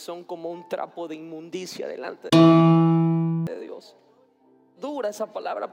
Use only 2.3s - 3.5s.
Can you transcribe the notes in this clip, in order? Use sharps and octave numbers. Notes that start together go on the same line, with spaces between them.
E3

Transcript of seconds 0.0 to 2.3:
son como un trapo de inmundicia delante